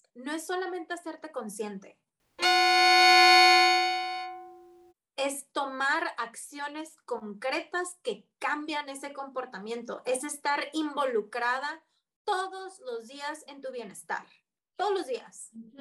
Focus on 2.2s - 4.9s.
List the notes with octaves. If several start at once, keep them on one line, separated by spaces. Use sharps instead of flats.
F4 F#5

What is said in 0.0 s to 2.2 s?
no es solamente hacerte consciente